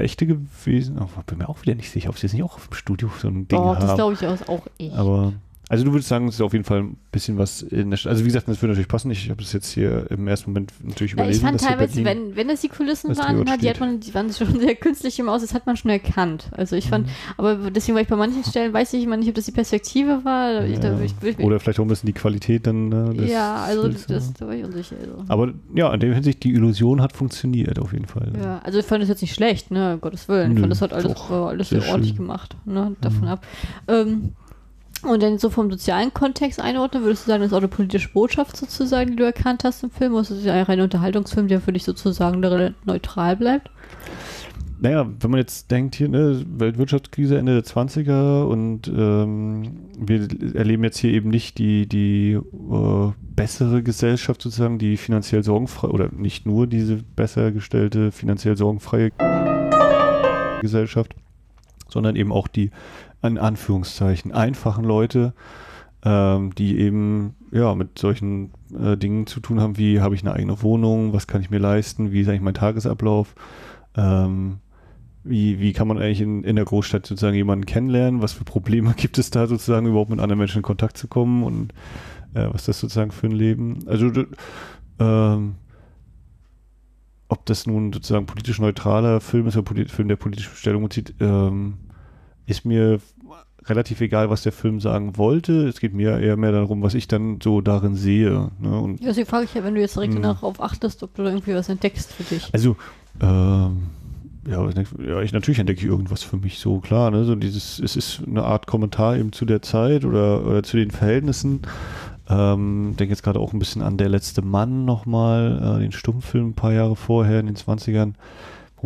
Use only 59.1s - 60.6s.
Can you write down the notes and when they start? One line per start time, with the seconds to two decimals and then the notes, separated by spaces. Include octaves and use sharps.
59.20 E2 C#3 F3 E5
59.46 D#5
59.72 D#5
59.80 D5
59.90 C#5
60.00 D5
60.24 C5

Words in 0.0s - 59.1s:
echte gewesen. Aber bin mir auch wieder nicht sicher, ob sie jetzt nicht auch im Studio so ein Ding Oh, haben. das glaube ich auch, auch echt. Aber, also du würdest sagen, es ist auf jeden Fall ein bisschen was in der St Also wie gesagt, das würde natürlich passen. Ich habe das jetzt hier im ersten Moment natürlich Ja, überlesen. ich fand teilweise, Berlin- wenn, wenn das die Kulissen waren, hat, die, hat man, die waren schon sehr künstlich im Aus, das hat man schon erkannt. Also ich Mhm. fand, aber deswegen war ich bei manchen Stellen, weiß ich immer nicht, ob das die Perspektive war. Ich, da, ja. ich, ich, Oder vielleicht auch ein bisschen die Qualität dann. äh, ja, also Bildes, das, ja. da war ich unsicher. Also. Aber ja, in der Hinsicht, die Illusion hat funktioniert auf jeden Fall. Ja, also ich fand das jetzt nicht schlecht, ne, um Gottes Willen. Ich fand das hat alles, doch, war alles sehr sehr ordentlich schön. gemacht, ne, davon Mhm. ab. Ähm, und dann so vom sozialen Kontext einordnen, würdest du sagen, das ist auch eine politische Botschaft sozusagen, die du erkannt hast im Film? Oder ist es ja ein Unterhaltungsfilm, der für dich sozusagen neutral bleibt? Naja, wenn man jetzt denkt, hier, ne, Weltwirtschaftskrise Ende der 20er und ähm, wir erleben jetzt hier eben nicht die, die äh, bessere Gesellschaft sozusagen, die finanziell sorgenfrei, oder nicht nur diese besser gestellte, finanziell sorgenfreie